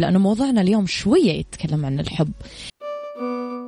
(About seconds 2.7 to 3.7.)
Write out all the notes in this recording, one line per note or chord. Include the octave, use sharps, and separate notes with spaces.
D5
B3 D6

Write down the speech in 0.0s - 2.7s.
لأنه موضوعنا اليوم شوية يتكلم عن الحب.